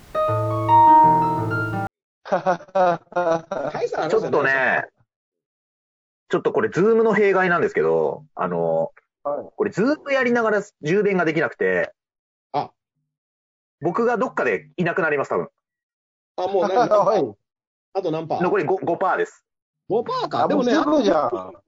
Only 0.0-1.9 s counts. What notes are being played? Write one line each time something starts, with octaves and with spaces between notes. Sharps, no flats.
D#5
A2
C#6
A#5
D#4
E1
E6
A2
F6
G3